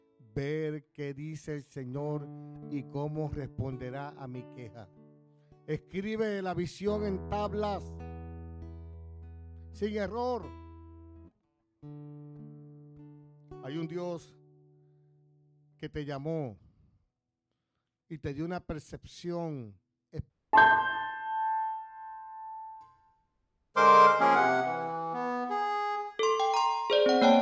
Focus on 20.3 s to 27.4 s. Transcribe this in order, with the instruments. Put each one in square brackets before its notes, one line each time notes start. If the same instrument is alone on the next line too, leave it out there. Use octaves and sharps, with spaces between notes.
[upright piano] A5 C6 G6
[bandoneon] D3 G#3 A#4 C5 C6 D6
F3 A#3 C#4 G#4 A#4
C3 F#5
E3
B3
G#4
[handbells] A4 C6
G5
A#5 C6
G#4 C5 D5
C4 F#5
A#3 C#5 G5 A5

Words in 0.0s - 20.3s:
ver qué dice el Señor y cómo responderá a mi queja. Escribe la visión en tablas, sin error. Hay un Dios que te llamó y te dio una percepción